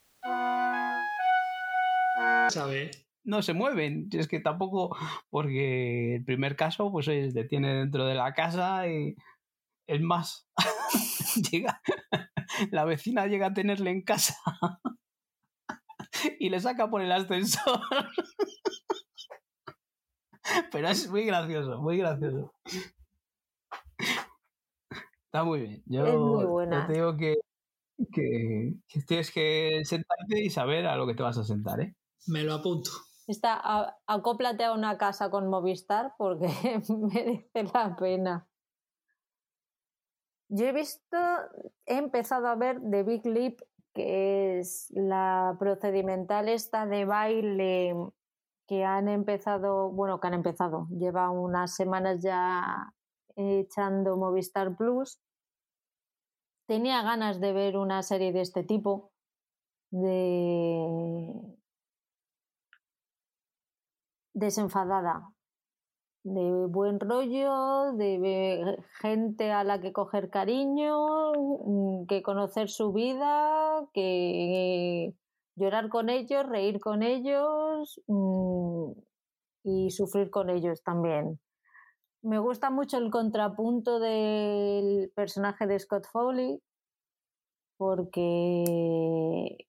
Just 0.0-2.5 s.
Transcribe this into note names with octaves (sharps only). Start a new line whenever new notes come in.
B3 F4 F#5
G#5
F#5
F#5
A#3 F4 F#5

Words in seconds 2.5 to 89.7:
sabe no se mueven. Es que tampoco, porque el primer caso, pues se detiene dentro de la casa y es más, llega, la vecina llega a tenerle en casa y le saca por el ascensor. Pero es muy gracioso, muy gracioso. Está muy bien. Yo es muy buena. te digo que, que, que, tienes que sentarte y saber a lo que te vas a sentar, ¿eh? Me lo apunto. Está, acóplate a una casa con Movistar porque merece la pena. Yo he visto, he empezado a ver The Big Leap, que es la procedimental esta de baile que han empezado, bueno, que han empezado, lleva unas semanas ya echando Movistar Plus. Tenía ganas de ver una serie de este tipo, de desenfadada, de buen rollo, de gente a la que coger cariño, mm, que conocer su vida, que llorar con ellos, reír con ellos mm, y sufrir con ellos también. Me gusta mucho el contrapunto del personaje de Scott Foley porque